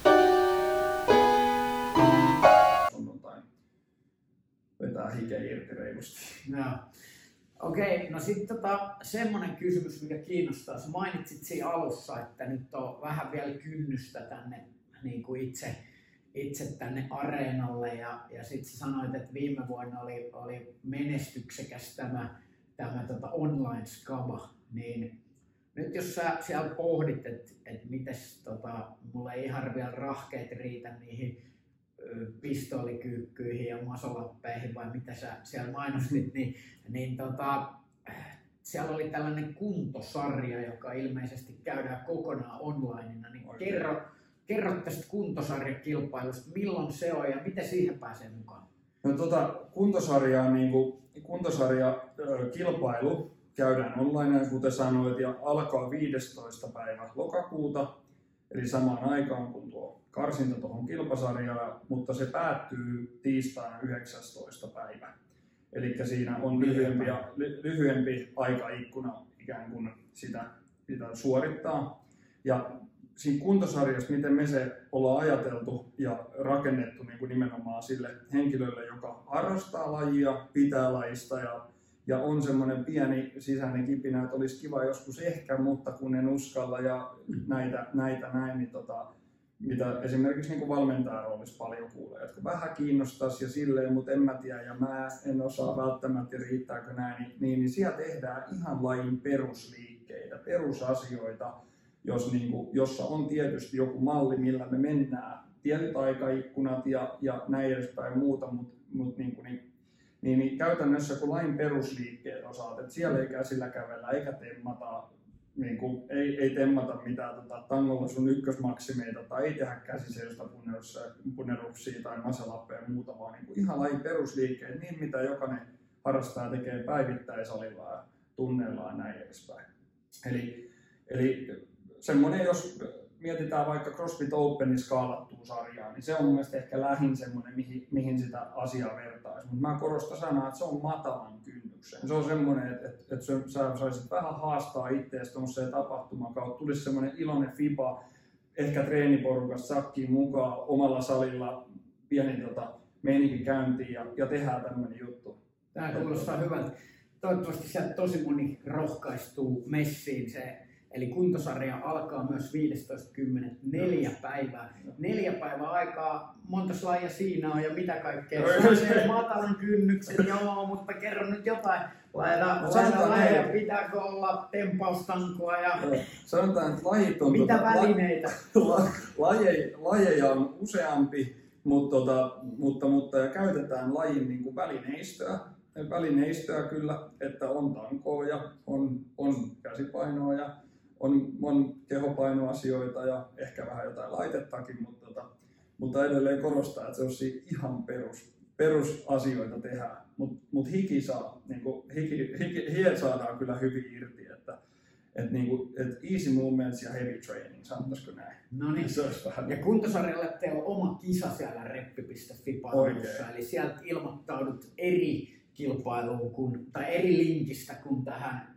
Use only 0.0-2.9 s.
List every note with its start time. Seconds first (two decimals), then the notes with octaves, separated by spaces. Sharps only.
0.05 D#4 F#4 G4 D5
1.08 B3 G#4 B4
1.95 C3 D#3 E4 B5
2.43 C#5 D#5 F5 F#5 G#5 C#6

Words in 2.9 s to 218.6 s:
sunnuntain vetää hikeä irti reilusti. Joo. Okei, no sitten tota, semmoinen kysymys, mikä kiinnostaa. Sä mainitsit siinä alussa, että nyt on vähän vielä kynnystä tänne niin kuin itse, itse tänne areenalle ja, ja sitten sanoit, että viime vuonna oli, oli menestyksekäs tämä, tämä tota online skaba, niin nyt jos sä siellä pohdit, että et mites tota, mulla ei ihan vielä rahkeet riitä niihin pistoolikyykkyihin ja masolappeihin vai mitä sä siellä mainostit, niin, niin tota, siellä oli tällainen kuntosarja, joka ilmeisesti käydään kokonaan onlineina, niin Oikein. kerro, kerro tästä kuntosarjakilpailusta, milloin se on ja miten siihen pääsee mukaan? No tota, kuntosarjaa, niin kuin, kuntosarja ö, kilpailu käydään online, kuten sanoit, ja alkaa 15. päivä lokakuuta, eli samaan aikaan kuin tuo karsinta tuohon kilpasarjaan, mutta se päättyy tiistaina 19. päivä. Eli siinä on lyhyempi, ly, lyhyempi aikaikkuna ikään kuin sitä, sitä suorittaa. Ja siinä kuntosarjassa, miten me se ollaan ajateltu ja rakennettu niin kuin nimenomaan sille henkilölle, joka harrastaa lajia, pitää lajista ja, ja on semmoinen pieni sisäinen kipinä, että olisi kiva joskus ehkä, mutta kun en uskalla ja näitä, näitä näin, niin tota, mitä esimerkiksi niin valmentajan roolissa paljon kuulee, kun vähän kiinnostaisi ja silleen, mutta en mä tiedä ja mä en osaa välttämättä riittääkö näin, niin, niin, niin siellä tehdään ihan lajin perusliikkeitä, perusasioita, jos niin kuin, jossa on tietysti joku malli, millä me mennään, tietyt aikaikkunat ja, ja näin edespäin muuta, mutta mut niin, niin, niin, niin käytännössä kun lain perusliikkeet osaat, että siellä ei käsillä kävellä eikä temmata, niin kuin, ei, ei temmata mitään tota, tangolla sun ykkösmaksimeita tai ei tehdä käsiseistä puneruksia tai masalappeja ja muuta, vaan niin kuin ihan lain perusliikkeet, niin mitä jokainen harrastaja tekee päivittäisalilla ja tunneillaan näin edespäin. Eli, eli semmoinen, jos mietitään vaikka CrossFit Openin skaalattua sarjaa, niin se on mun ehkä lähin semmoinen, mihin, mihin sitä asiaa vertaisi. Mutta mä korostan sanaa, että se on matalan kynnyksen. Se on semmoinen, että, että, että sä saisit vähän haastaa itseäsi tuollaiseen tapahtumaan kautta. Tulisi semmoinen iloinen fiba, ehkä treeniporukasta sakkiin mukaan omalla salilla pieni tota, meininki käyntiin ja, ja tehdään tämmöinen juttu. Tämä kuulostaa hyvältä. Toivottavasti sieltä tosi moni rohkaistuu messiin. Se Eli kuntosarja alkaa myös 15.10. neljä päivää. Neljä päivää aikaa, monta lajia siinä on ja mitä kaikkea. Se on matalan kynnyksen, joo, mutta kerro nyt jotain. Laita, no, laita lajeja, pitääkö olla tempaustankoa ja... Sanotaan, että lajit on... Mitä tuota, välineitä? La, lajeja, lajeja on useampi, mutta, tota, mutta, mutta ja käytetään lajin niin kuin välineistöä välineistöä kyllä, että on tankoa ja on, on käsipainoa ja on, on kehopainoasioita ja ehkä vähän jotain laitettakin, mutta, tota, mutta edelleen korostaa, että se on ihan perus, perusasioita tehdä. Mutta mut hiki, saa, niin kuin, hiki, hiki, hien saadaan kyllä hyvin irti, että et niinku, et easy movements ja heavy training, sanotaisiko näin? No niin. Se olisi vähän... Ja kuntosarjalle teillä on oma kisa siellä reppi.fi eli sieltä ilmoittaudut eri kilpailuun kun, tai eri linkistä kuin tähän,